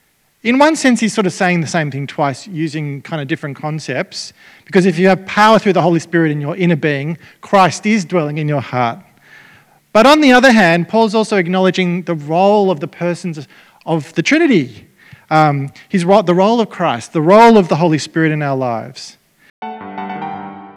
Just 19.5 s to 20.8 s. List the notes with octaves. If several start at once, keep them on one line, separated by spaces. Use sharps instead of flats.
A3 F#5 A5
G2
G2 F#5 A5
F#5 A5
D#3
G5 A#5
G2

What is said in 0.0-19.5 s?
In one sense, he's sort of saying the same thing twice, using kind of different concepts. Because if you have power through the Holy Spirit in your inner being, Christ is dwelling in your heart. But on the other hand, Paul's also acknowledging the role of the persons of the Trinity, um, his, the role of Christ, the role of the Holy Spirit in our lives.